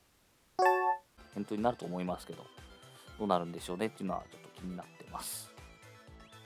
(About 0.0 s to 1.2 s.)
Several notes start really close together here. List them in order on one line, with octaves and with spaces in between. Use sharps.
F#4 C#5 A5